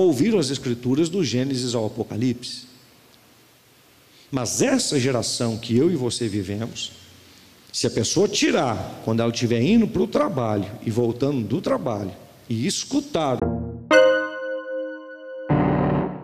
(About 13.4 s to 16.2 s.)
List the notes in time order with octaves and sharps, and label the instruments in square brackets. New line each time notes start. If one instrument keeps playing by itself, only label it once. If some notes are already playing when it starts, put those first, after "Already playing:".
[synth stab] E2 A#2
D#4 C5 F#6
[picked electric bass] B1 F#2 D3